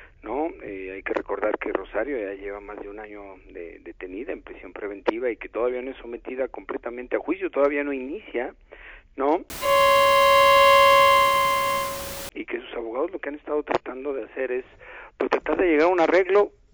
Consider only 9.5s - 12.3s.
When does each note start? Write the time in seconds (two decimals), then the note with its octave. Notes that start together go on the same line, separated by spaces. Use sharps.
9.64 C#5 C6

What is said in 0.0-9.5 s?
¿no? Eh, hay que recordar que Rosario ya lleva más de un año de, detenida en prisión preventiva y que todavía no es sometida completamente a juicio, todavía no inicia, ¿no?